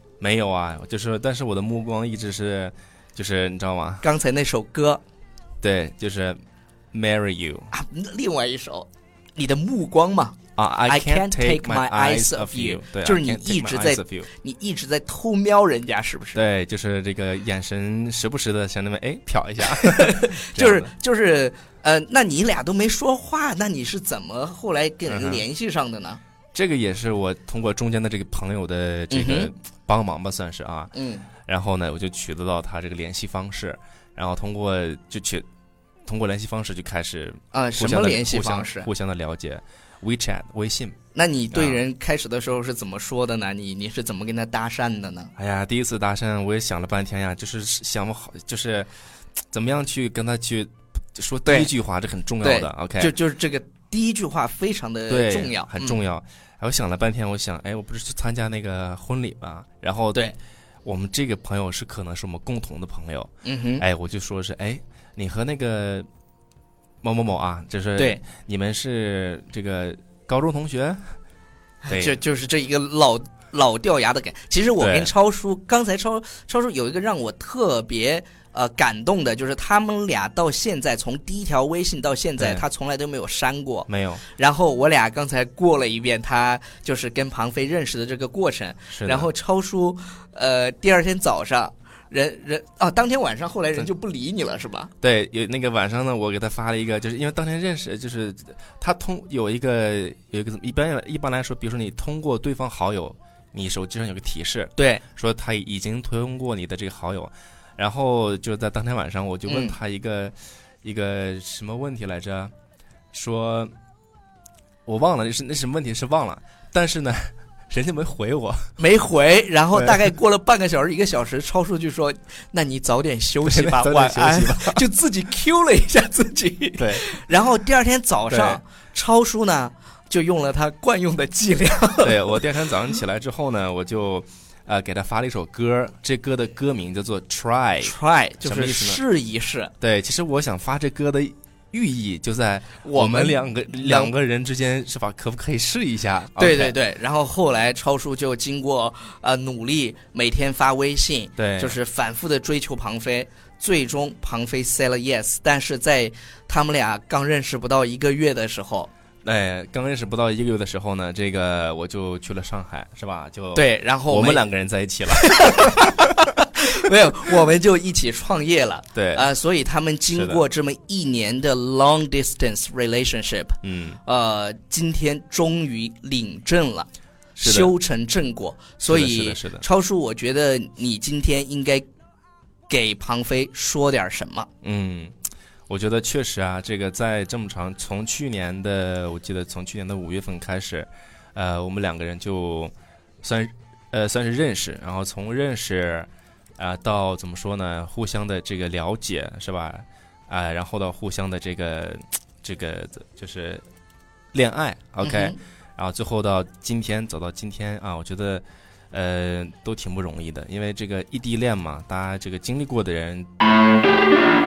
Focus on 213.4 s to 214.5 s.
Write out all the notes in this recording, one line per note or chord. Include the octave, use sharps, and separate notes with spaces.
A2 B5
G4 G#4
D4 F4